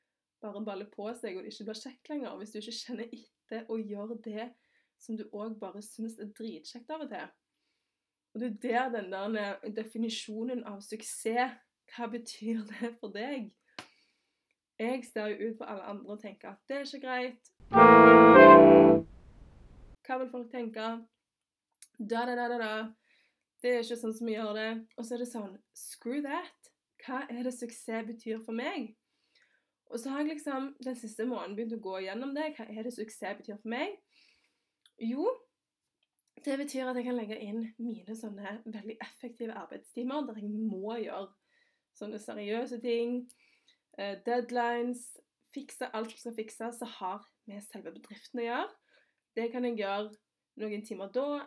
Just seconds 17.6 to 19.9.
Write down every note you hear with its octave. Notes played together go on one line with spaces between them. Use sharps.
A2 E3 A#3 G4
A#4
G2 E3 A3 C5